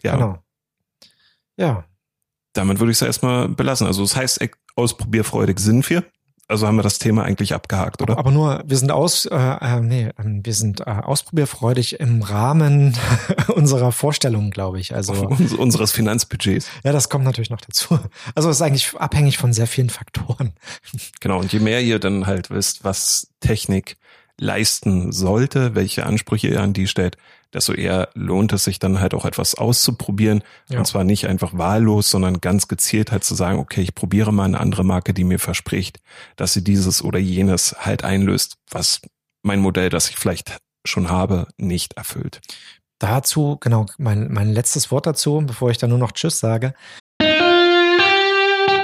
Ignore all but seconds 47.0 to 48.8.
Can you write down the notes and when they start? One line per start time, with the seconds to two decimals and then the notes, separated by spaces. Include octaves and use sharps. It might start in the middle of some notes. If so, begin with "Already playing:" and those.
47.21 D#4
47.40 F4
47.99 G4
48.68 G4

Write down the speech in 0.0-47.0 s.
Ja. Genau. Ja. Damit würde ich es erstmal belassen. Also das heißt, ausprobierfreudig sind wir also haben wir das Thema eigentlich abgehakt, oder? Aber nur, wir sind aus, äh, äh, nee, ähm, wir sind äh, ausprobierfreudig im Rahmen unserer Vorstellungen, glaube ich. Also unseres Finanzbudgets. Ja, das kommt natürlich noch dazu. Also es ist eigentlich abhängig von sehr vielen Faktoren. Genau. Und je mehr ihr dann halt wisst, was Technik leisten sollte, welche Ansprüche ihr an die stellt, desto eher lohnt es sich dann halt auch etwas auszuprobieren. Ja. Und zwar nicht einfach wahllos, sondern ganz gezielt halt zu sagen, okay, ich probiere mal eine andere Marke, die mir verspricht, dass sie dieses oder jenes halt einlöst, was mein Modell, das ich vielleicht schon habe, nicht erfüllt. Dazu, genau, mein, mein letztes Wort dazu, bevor ich dann nur noch Tschüss sage,